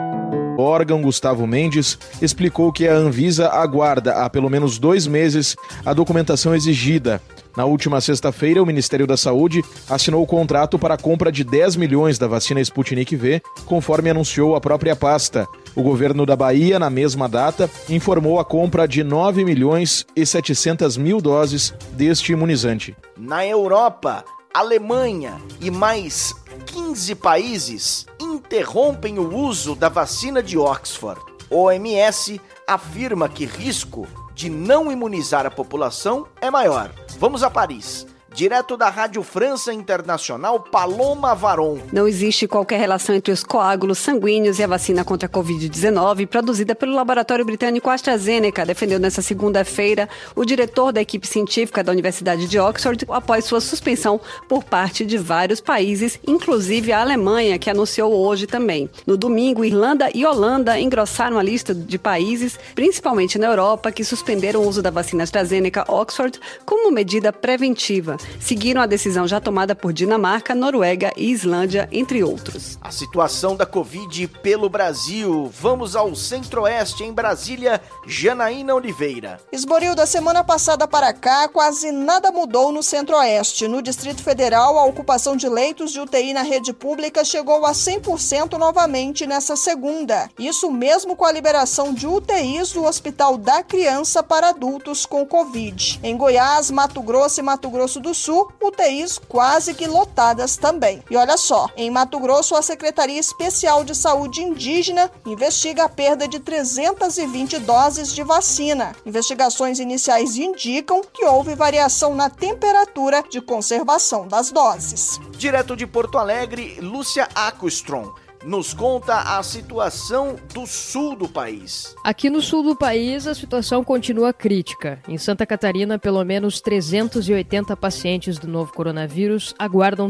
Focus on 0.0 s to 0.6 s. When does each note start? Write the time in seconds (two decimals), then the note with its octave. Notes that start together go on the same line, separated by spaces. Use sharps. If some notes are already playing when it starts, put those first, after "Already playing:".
Already playing: E3 F#5
0.12 D2
0.32 D3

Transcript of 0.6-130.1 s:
órgão, Gustavo Mendes, explicou que a Anvisa aguarda há pelo menos dois meses a documentação exigida. Na última sexta-feira, o Ministério da Saúde assinou o contrato para a compra de 10 milhões da vacina Sputnik V, conforme anunciou a própria pasta. O governo da Bahia, na mesma data, informou a compra de 9 milhões e 700 mil doses deste imunizante. Na Europa, Alemanha e mais 15 países interrompem o uso da vacina de Oxford. OMS afirma que risco de não imunizar a população é maior. Vamos a Paris. Direto da Rádio França Internacional, Paloma Varon. Não existe qualquer relação entre os coágulos sanguíneos e a vacina contra a Covid-19 produzida pelo laboratório britânico AstraZeneca, defendeu nesta segunda-feira o diretor da equipe científica da Universidade de Oxford após sua suspensão por parte de vários países, inclusive a Alemanha, que anunciou hoje também. No domingo, Irlanda e Holanda engrossaram a lista de países, principalmente na Europa, que suspenderam o uso da vacina AstraZeneca Oxford como medida preventiva seguiram a decisão já tomada por Dinamarca, Noruega e Islândia, entre outros. A situação da Covid pelo Brasil. Vamos ao Centro-Oeste, em Brasília, Janaína Oliveira. Esboril, da semana passada para cá, quase nada mudou no Centro-Oeste. No Distrito Federal, a ocupação de leitos de UTI na rede pública chegou a 100% novamente nessa segunda. Isso mesmo com a liberação de UTIs do Hospital da Criança para adultos com Covid. Em Goiás, Mato Grosso e Mato Grosso do Sul, UTIs quase que lotadas também. E olha só, em Mato Grosso, a Secretaria Especial de Saúde Indígena investiga a perda de 320 doses de vacina. Investigações iniciais indicam que houve variação na temperatura de conservação das doses. Direto de Porto Alegre, Lúcia Acostrom nos conta a situação do sul do país. Aqui no sul do país, a situação continua crítica. Em Santa Catarina, pelo menos 380 pacientes do novo coronavírus aguardam